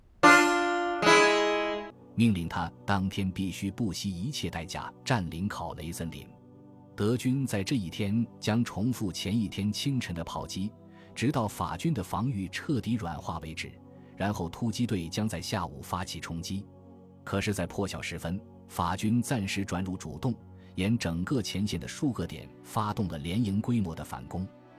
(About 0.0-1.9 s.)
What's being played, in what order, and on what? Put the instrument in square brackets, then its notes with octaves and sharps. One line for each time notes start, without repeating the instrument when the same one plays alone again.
[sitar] D4 F4
G#3 E4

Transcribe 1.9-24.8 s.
命令他当天必须不惜一切代价占领考雷森林。德军在这一天将重复前一天清晨的炮击。直到法军的防御彻底软化为止，然后突击队将在下午发起冲击。可是，在破晓时分，法军暂时转入主动，沿整个前线的数个点发动了连营规模的反攻。